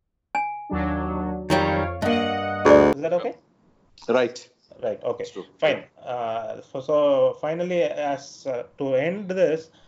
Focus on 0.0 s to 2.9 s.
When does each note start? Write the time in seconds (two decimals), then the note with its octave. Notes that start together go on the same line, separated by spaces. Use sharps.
0.35 G#5
0.70 D#2 F#3 D4
1.50 F2 D#3 F#3 G3 C#5 F5
2.02 G2 A#3 D#5 F#5
2.65 D2 G#4 D5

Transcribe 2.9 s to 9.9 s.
Is that okay? Right. Right. Okay. Fine. Uh, so, so finally, as uh, to end this,